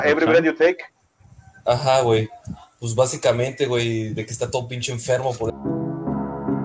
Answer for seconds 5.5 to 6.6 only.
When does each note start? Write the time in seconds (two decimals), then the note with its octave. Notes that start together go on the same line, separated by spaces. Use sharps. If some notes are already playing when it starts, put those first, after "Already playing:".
Already playing: C#2
5.65 C#3 E3
6.07 C#2
6.48 C#3